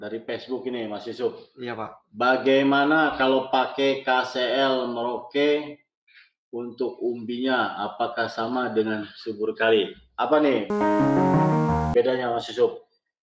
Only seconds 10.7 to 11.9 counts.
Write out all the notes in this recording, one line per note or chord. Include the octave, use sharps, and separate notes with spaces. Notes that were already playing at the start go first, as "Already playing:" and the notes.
Already playing: G#3
D#4
C#3
F#3
D#3
A#3
D#2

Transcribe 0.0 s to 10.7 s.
dari Facebook ini Mas Yusuf. Iya Pak. Bagaimana kalau pakai KCL Merauke untuk umbinya apakah sama dengan subur kali? Apa nih